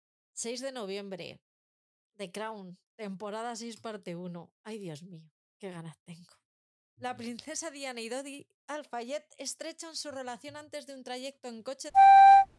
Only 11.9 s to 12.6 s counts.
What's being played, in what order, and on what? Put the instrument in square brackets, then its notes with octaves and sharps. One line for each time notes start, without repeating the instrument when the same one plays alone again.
[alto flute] G5